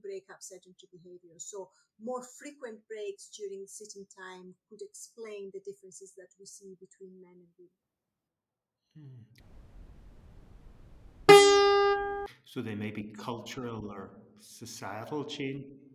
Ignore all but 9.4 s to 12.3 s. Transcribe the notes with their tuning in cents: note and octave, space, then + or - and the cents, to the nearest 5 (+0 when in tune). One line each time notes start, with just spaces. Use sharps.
G4 +45